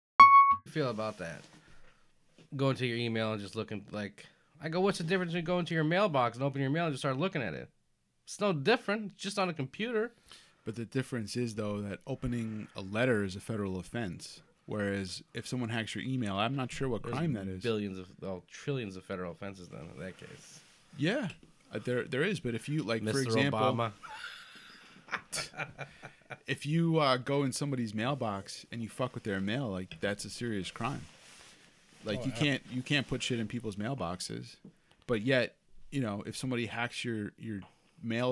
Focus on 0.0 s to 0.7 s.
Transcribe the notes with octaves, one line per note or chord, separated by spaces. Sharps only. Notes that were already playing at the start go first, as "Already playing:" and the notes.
C#6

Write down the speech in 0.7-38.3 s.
feel about that going to your email and just looking like i go what's the difference between going to your mailbox and opening your mail and just start looking at it it's no different. It's just on a computer. But the difference is though that opening a letter is a federal offense, whereas if someone hacks your email, I'm not sure what crime that is. Billions of, well, trillions of federal offenses. Then in that case, Yeah, there there is. But if you like, Mr. for example, Obama. if you uh, go in somebody's mailbox and you fuck with their mail, like that's a serious crime. Like Oh, you yeah. can't you can't put shit in people's mailboxes, but yet you know if somebody hacks your your mail